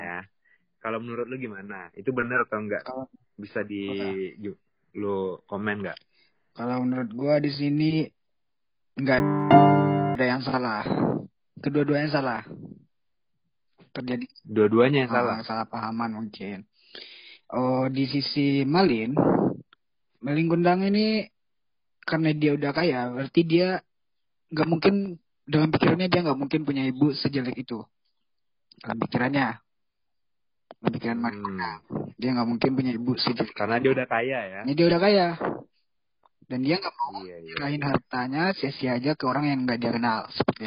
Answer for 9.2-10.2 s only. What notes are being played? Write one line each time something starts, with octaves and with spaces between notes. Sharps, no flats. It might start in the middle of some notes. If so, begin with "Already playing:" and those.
Already playing: D3 G3 D4
D3 G3 D4 F5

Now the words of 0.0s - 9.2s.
ya. Kalau menurut lu gimana? Itu benar atau enggak? Bisa di yu- lu komen nggak? kalau menurut gua di sini nggak